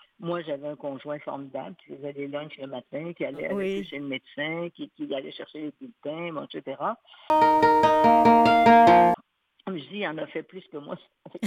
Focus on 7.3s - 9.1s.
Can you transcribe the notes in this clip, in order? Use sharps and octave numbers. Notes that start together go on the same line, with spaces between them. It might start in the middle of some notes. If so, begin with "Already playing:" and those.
Already playing: D#4
A#4
A#4
D#4
A#3
A#3
F5
A#3
F3